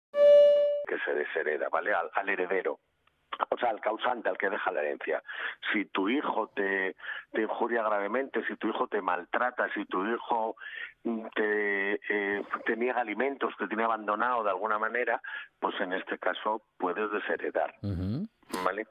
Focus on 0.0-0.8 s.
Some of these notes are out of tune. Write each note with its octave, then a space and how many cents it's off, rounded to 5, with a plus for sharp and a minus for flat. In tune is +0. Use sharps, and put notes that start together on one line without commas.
D5 -15